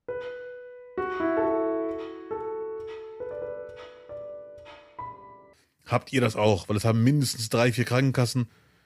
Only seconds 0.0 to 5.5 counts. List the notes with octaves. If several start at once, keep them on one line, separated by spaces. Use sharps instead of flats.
B4
F#4
E4
A4
F#4
A4
B4
D5
B4
D5
B5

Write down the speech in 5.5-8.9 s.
Habt ihr das auch? Weil es haben mindestens drei, vier Krankenkassen.